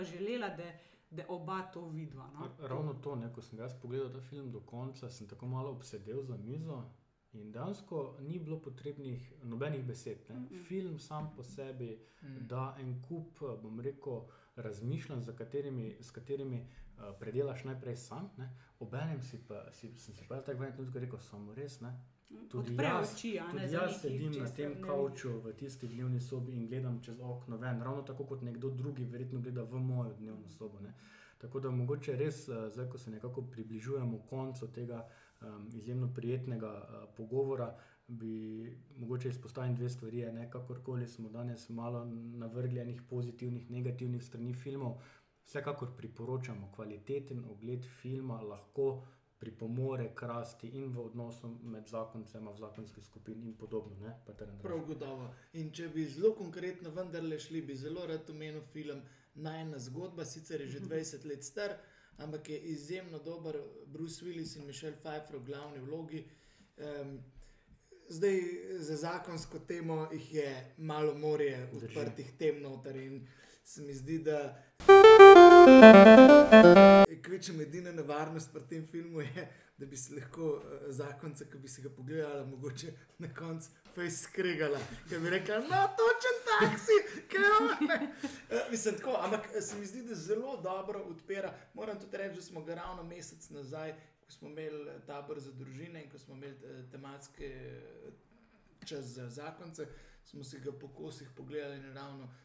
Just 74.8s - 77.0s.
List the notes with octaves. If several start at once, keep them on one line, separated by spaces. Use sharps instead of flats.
G4
A4
G4
F4
F4
C4
A3
G3
A3
C4
D4
A3
F3
G3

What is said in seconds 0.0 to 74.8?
želela, da, da oba to vidva. No? Ravno to, ne, ko sem jaz pogledal ta film do konca, sem tako malo obsedel za mizo. In dejansko ni bilo potrebnih nobenih besed. Ne. Mm-mm. Film sam po sebi Mm. da en kup, bom rekel, razmišljanj, katerimi, s katerimi uh, predelaš najprej sam. Ne. Obenem si pa, si, sem si pa tako vedno rekel, samo res. Ne. Tudi Odpre jaz, oči, ne, tudi jaz sedim na tem ne- kavču v tisti dnevni sobi in gledam čez okno ven, ravno tako kot nekdo drugi, verjetno gleda v mojo dnevno sobo. Ne. Tako da mogoče res, uh, zdaj, ko se nekako približujemo koncu tega um, izjemno prijetnega uh, pogovora, bi mogoče izpostavil dve stvari. Ne, kakorkoli smo danes malo navrgli enih pozitivnih, negativnih strani filmov, vsekakor priporočamo kvaliteten ogled filma, lahko pripomore k rasti in v odnosu med zakoncema, v zakonski skupini in podobno. Ne, Prav gotovo. In če bi zelo konkretno vendarle šli, bi zelo rad omenil film Najna zgodba, sicer je že 20 let star, ampak je izjemno dober, Bruce Willis in Mišel Pfeiffer v glavni vlogi. Um, zdaj za zakonsko temo jih je malo morje odprtih tem noter in se mi zdi, da